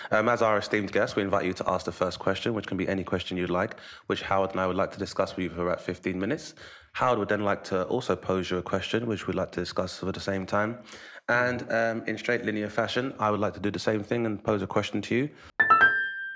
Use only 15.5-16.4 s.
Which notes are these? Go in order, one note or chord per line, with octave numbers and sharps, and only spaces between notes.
A6
E6
G6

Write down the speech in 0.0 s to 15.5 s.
Um, as our esteemed guest, we invite you to ask the first question, which can be any question you'd like, which Howard and I would like to discuss with you for about 15 minutes. Howard would then like to also pose you a question, which we'd like to discuss at the same time. And um, in straight linear fashion, I would like to do the same thing and pose a question to you